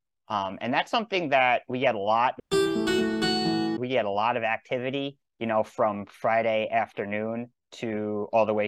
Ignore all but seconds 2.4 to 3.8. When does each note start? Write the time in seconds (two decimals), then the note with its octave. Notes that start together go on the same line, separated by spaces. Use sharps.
2.52 E3 G4
2.75 A3
2.87 F#4
2.98 A3
3.22 E3 F#4
3.45 E3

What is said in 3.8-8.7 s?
We get a lot of activity, you know, from Friday afternoon to all the way